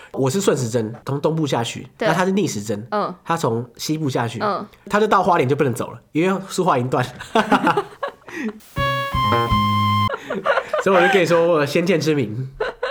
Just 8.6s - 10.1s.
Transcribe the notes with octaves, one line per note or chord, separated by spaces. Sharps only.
C3 C#5
C3 C6
G#2
A#2
G#2 C6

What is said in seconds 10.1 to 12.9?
所以我就跟你说，我先见之明。